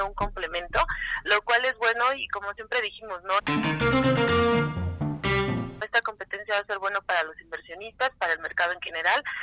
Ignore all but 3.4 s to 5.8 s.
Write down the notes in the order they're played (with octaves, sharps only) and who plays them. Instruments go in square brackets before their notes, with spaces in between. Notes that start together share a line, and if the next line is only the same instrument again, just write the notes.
[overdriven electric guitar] D3
[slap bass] A3 C4
[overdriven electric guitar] D#3
[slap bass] C2 [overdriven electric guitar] A#3
[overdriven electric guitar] C4
[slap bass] C3 D#3 [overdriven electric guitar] C4
[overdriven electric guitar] A#3
[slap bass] F2 [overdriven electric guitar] A#3
[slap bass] D3 F3 A3
F2
D3 A3 D4
[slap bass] C2 [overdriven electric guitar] G3
[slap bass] A#2 F3 C4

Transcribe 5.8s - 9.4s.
Esta competencia va a ser bueno para los inversionistas, para el mercado en general,